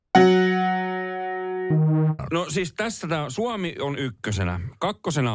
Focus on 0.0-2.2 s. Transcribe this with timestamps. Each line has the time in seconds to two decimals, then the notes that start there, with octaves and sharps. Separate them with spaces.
0.15 F#3 F#5
1.70 D#3